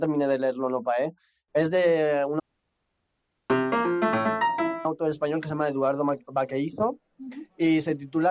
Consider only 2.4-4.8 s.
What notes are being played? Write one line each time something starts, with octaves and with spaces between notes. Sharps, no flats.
C3
A#3
F3
A3
A2
A3
A#5
E4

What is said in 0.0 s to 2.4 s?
terminé de leerlo, no paé. Es de un